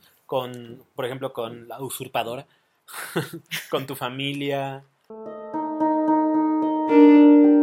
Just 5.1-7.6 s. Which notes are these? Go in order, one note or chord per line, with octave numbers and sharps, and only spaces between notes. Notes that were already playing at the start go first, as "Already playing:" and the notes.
Already playing: A3
D#5
D#4
D#4
D#4
D#4
D#5
D4 A#4
D5
G4